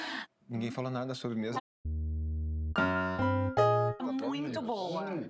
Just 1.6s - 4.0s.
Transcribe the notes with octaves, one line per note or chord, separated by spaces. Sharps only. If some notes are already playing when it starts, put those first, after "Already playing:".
D#2
F#2 F6
G2 C4 B5
A#2 G#4 D#5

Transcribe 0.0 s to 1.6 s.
Ninguém falou nada sobre mesmo.